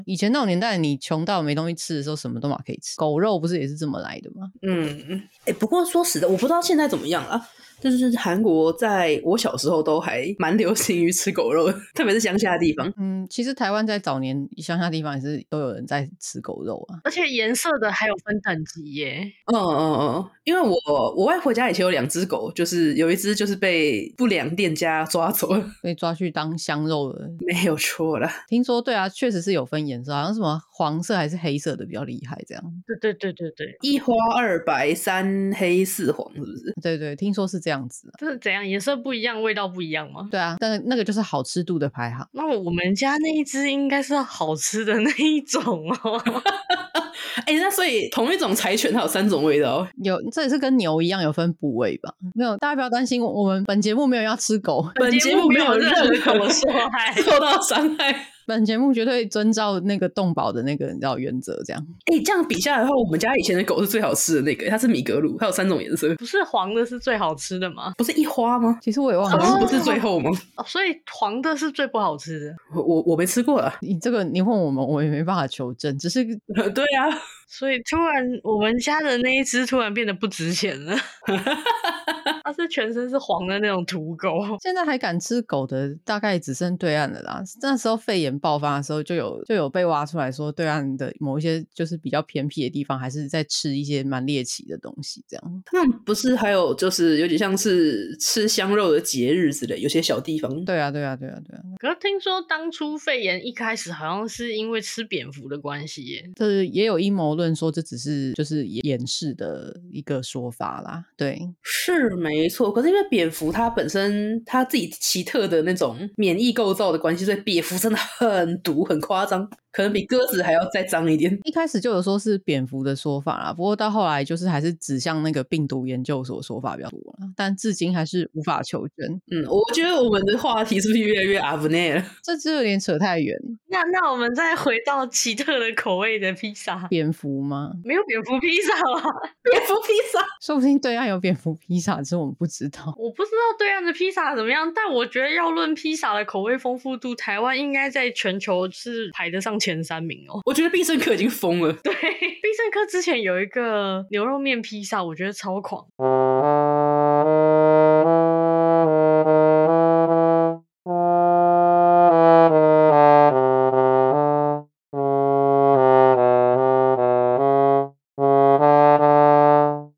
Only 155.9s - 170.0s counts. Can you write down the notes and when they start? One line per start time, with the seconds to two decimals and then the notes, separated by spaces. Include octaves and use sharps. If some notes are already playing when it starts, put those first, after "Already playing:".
156.01 C3
156.41 D3
157.23 D#3
158.04 E3
158.86 D#3
159.25 D#3
159.67 E3
160.07 E3
160.88 F3
162.10 E3
162.50 D#3
162.91 D3
163.31 C3
163.72 C3
164.12 D3
164.94 C#3
165.76 C3
166.15 B2
166.56 C3
166.97 B2
167.37 C#3
168.19 C#3
168.59 D3
168.99 D3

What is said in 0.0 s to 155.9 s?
以前那种年代，你穷到没东西吃的时候，什么都嘛可以吃。狗肉不是也是这么来的吗？嗯嗯。哎，不过说实的，我不知道现在怎么样啊。就是韩国在我小时候都还蛮流行于吃狗肉的， 特别是乡下的地方。嗯，其实台湾在早年乡下地方也是都有人在吃狗肉啊，而且颜色的还有分等级耶。嗯嗯嗯，因为我我外婆家以前有两只狗，就是有一只就是被不良店家抓走了，被抓去当香肉了，没有错了。听说对啊，确实是有分颜色，好像什么黄色还是黑色的比较厉害，这样。对对对对对，一花二白三黑四黄，是不是？对对，听说是这样。这样子，这是怎样？颜色不一样，味道不一样吗？对啊，但那个就是好吃度的排行。那我们家那一只应该是好吃的那一种哦。哎、欸，那所以同一种柴犬它有三种味道？有，这也是跟牛一样有分部位吧？没有，大家不要担心，我们本节目没有要吃狗，本节目没有任何受害 受到伤害。本节目绝对遵照那个动保的那个你知道原则，这样。哎、欸，这样比下来的话，我们家以前的狗是最好吃的那个，它是米格鲁，它有三种颜色。不是黄的是最好吃的吗？不是一花吗？其实我也忘了，不是最后吗？哦，所以黄的是最不好吃的。我我我没吃过了。你这个你问我们，我也没办法求证，只是对啊。所以突然我们家的那一只突然变得不值钱了。它是全身是黄的那种土狗。现在还敢吃狗的，大概只剩对岸的啦。那时候肺炎爆发的时候，就有就有被挖出来说，对岸的某一些就是比较偏僻的地方，还是在吃一些蛮猎奇的东西。这样，他们不是还有就是有点像是吃香肉的节日之类，有些小地方。对啊，对啊，对啊，对啊。可是听说当初肺炎一开始好像是因为吃蝙蝠的关系耶，这也有阴谋论说这只是就是掩饰的一个说法啦。对，是没错。可是因为蝙蝠它本身它自己奇特的那种免疫构造的关系，所以蝙蝠真的很毒，很夸张。可能比鸽子还要再脏一点。一开始就有说是蝙蝠的说法啦，不过到后来就是还是指向那个病毒研究所说法比较多了，但至今还是无法求证。嗯，我觉得我们的话题是不是越来越阿不内了？这就有点扯太远。那那我们再回到奇特的口味的披萨，蝙蝠吗？没有蝙蝠披萨吧？蝙蝠披萨，说不定对岸有蝙蝠披萨，只是我们不知道。我不知道对岸的披萨怎么样，但我觉得要论披萨的口味丰富度，台湾应该在全球是排得上前三名哦。我觉得必胜客已经疯了。对， 必胜客之前有一个牛肉面披萨，我觉得超狂。